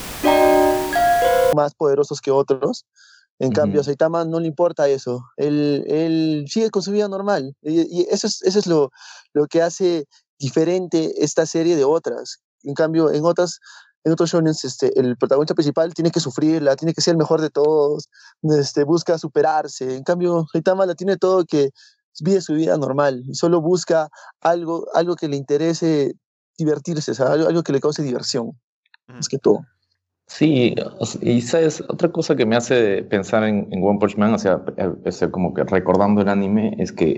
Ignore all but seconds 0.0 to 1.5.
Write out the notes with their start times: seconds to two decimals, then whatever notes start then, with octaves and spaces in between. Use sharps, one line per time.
0.24 D4 F#4 D5 D#5 G5 A#5
0.93 F5 G#6
1.22 B4 C5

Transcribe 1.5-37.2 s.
más poderosos que otros. En cambio, a Saitama no le importa eso. Él, él sigue con su vida normal. Y, eso es, eso es lo, lo que hace diferente esta serie de otras. En cambio, en otras, en otros shonen, este, el protagonista principal tiene que sufrirla, tiene que ser el mejor de todos, este, busca superarse. En cambio, Saitama la tiene todo que vive su vida normal, solo busca algo, algo que le interese divertirse, algo, que le cause diversión, más que todo. Sí, y sabes, otra cosa que me hace pensar en, One Punch Man, o sea, como que recordando el anime, es que